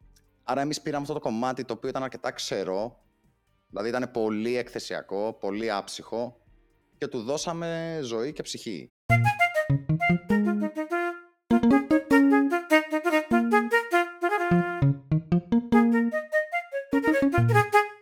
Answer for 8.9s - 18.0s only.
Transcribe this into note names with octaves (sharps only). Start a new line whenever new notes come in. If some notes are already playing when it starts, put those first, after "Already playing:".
A#2 F5
G#5
F5
D#5
C#3
D#3
F5
F3
G#3 A#4
F4
D#4
D#4
F4
A#3 F4
A#3
C#4 G#4
D#4 C#5
C#4 A#4
G#4
F4
D#4
D#4
F4
D#4
A#3 F4
G#4
A#4
F4
F4
G#4
F4
F3
C#3
D#3
F3
A#3
A#3 G#4
A#4
D#5
D#5
F5
C#5
C#4 A#4
A#4
D#4
C#5
C#4
F4
A#2
A#4
G#4
G#4